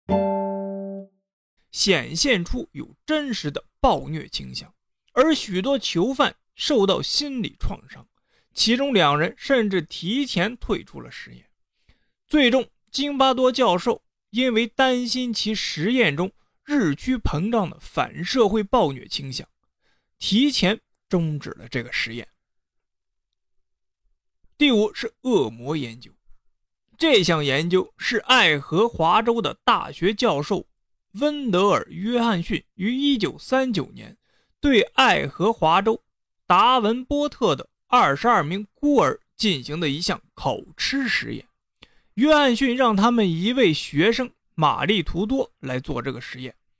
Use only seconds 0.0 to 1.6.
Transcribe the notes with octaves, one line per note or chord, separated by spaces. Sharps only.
G3 F5 A5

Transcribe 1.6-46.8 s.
显现出有真实的暴虐倾向，而许多囚犯受到心理创伤，其中两人甚至提前退出了实验。最终，金巴多教授因为担心其实验中日趋膨胀的反社会暴虐倾向，提前终止了这个实验。第五是恶魔研究，这项研究是爱荷华州的大学教授。温德尔·约翰逊于1939年 对爱荷华州 达文波特的22名孤儿进行的一项口吃实验。约翰逊让他们一位学生玛丽·图多来做这个实验，